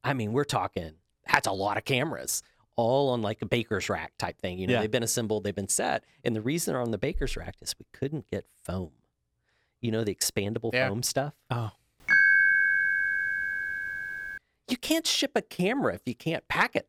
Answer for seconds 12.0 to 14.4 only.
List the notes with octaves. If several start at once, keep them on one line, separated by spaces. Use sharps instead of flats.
G6 G#6 C#7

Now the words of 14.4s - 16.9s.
you can't ship a camera if you can't pack it.